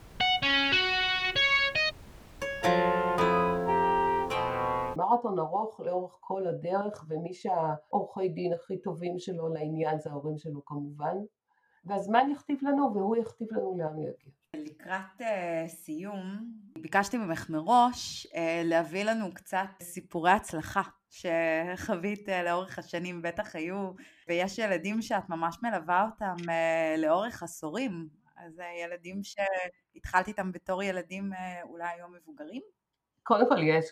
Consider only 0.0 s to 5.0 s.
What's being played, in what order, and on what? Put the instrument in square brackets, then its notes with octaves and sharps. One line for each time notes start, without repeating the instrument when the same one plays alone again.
[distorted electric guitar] F#5
C#4
F#4
C#5
D#5
[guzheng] C#5
[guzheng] F3 F#3 A#5 [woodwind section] F4 A4
[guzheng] F2 E4 [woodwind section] B5 D#6
[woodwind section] G4 A#5
[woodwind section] B2 [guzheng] C4 G5